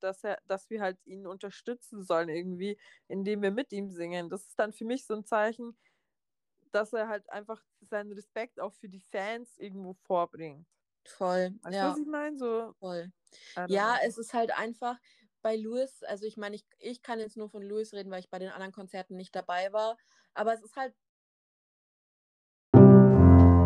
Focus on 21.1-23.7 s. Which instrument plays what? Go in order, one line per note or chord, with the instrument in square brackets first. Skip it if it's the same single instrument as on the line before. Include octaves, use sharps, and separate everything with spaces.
[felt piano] C3 G3
[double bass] F2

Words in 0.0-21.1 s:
dass er, dass wir halt ihn unterstützen sollen irgendwie, indem wir mit ihm singen. Das ist dann für mich so ein Zeichen, dass er halt einfach seinen Respekt auch für die Fans irgendwo vorbringt. Voll. Weißt du, ja, was ich meine? So, voll. Ja, es ist halt einfach bei Louis, also ich meine, ich, ich kann jetzt nur von Louis reden, weil ich bei den anderen Konzerten nicht dabei war, aber es ist halt